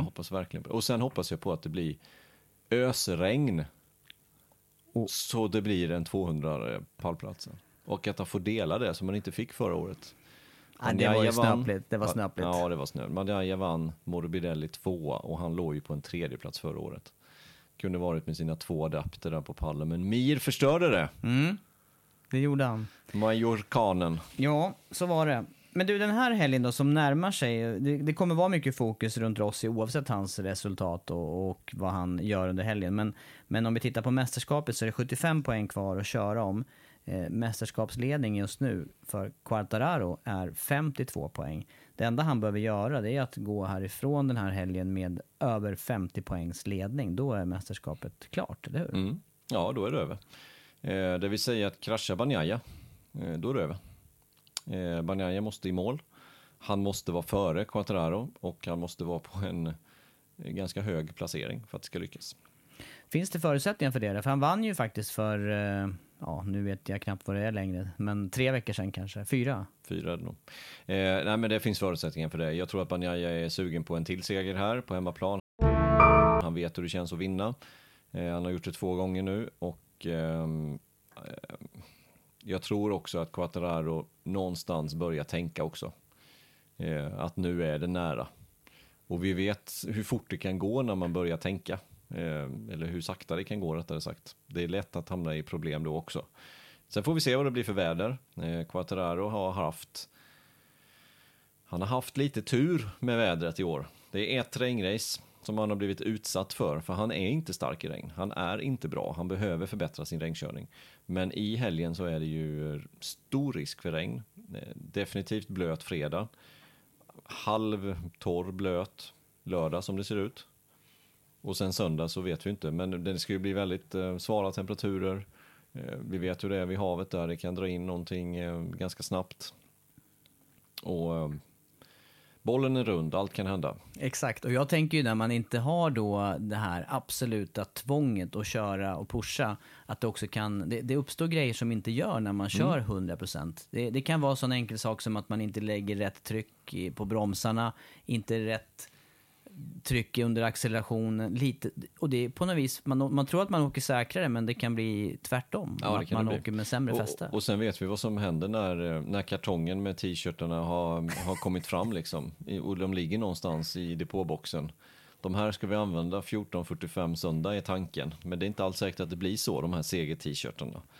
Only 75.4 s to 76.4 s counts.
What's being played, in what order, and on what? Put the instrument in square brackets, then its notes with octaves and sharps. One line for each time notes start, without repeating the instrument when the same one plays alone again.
[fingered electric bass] C#2 C#3 E3 [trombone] A3
[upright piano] A#5 D6 D7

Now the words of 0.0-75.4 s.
Jag hoppas verkligen på det. Och sen hoppas jag på att det blir ösregn. Och. Så det blir en 200 pallplats. Och att han får dela det som man inte fick förra året. Ja, det var ju snöpligt. Det var snöpligt. Ja, det var snö. Madaya vann, Morbidelli tvåa och han låg ju på en tredje plats förra året. Kunde varit med sina två adapter där på pallen, men Mir förstörde det. Mm. Det gjorde han. Majorkanen. Ja, så var det. Men du, den här helgen då som närmar sig, det, det kommer vara mycket fokus runt Rossi oavsett hans resultat och, och, vad han gör under helgen. Men, men om vi tittar på mästerskapet så är det 75 poäng kvar att köra om. Eh, mästerskapsledning just nu för Quartararo är 52 poäng. Det enda han behöver göra det är att gå härifrån den här helgen med över 50 poängs ledning. Då är mästerskapet klart, eller hur? Mm. Ja, då är det över. Eh, det vill säga att krascha Banjaya, eh, då är det över. Eh, Banjaya måste i mål. Han måste vara före Quattararo och han måste vara på en ganska hög placering för att det ska lyckas. Finns det förutsättningar för det? För han vann ju faktiskt för, ja nu vet jag knappt vad det är längre, men tre veckor sedan kanske, fyra? Fyra är det nog. Eh, nej men det finns förutsättningar för det. Jag tror att Banjaya är sugen på en till seger här på hemmaplan.